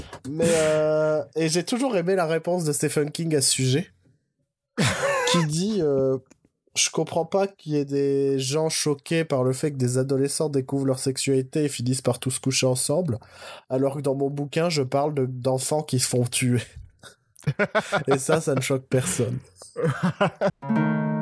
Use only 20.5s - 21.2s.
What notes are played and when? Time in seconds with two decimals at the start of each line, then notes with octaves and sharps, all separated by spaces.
20.62 C#3
20.69 A3
20.76 D#3